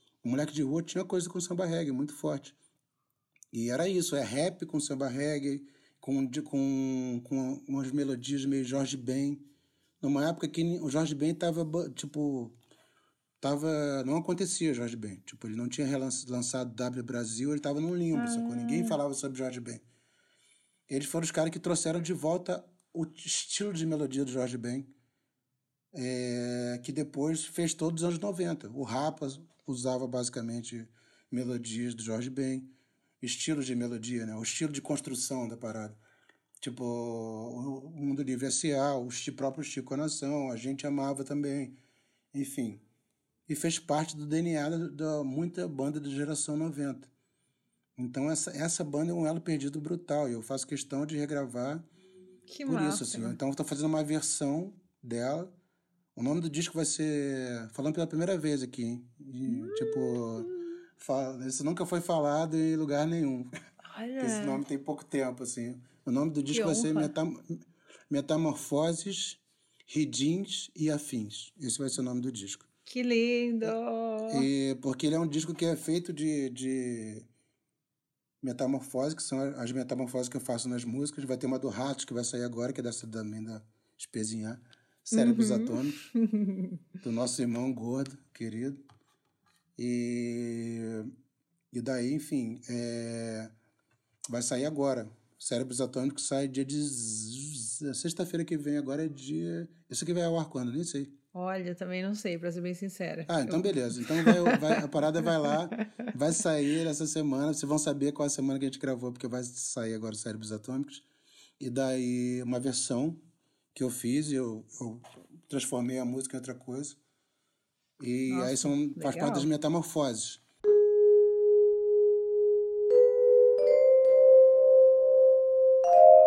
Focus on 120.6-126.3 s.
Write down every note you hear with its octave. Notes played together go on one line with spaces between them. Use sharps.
G#4
B4
D5
C5
C5
F5
D#5